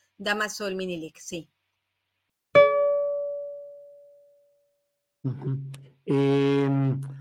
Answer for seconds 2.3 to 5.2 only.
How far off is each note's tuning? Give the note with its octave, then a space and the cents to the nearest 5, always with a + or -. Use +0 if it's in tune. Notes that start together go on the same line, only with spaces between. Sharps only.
D5 -40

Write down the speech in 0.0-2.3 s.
Damaso el Minilic, sí.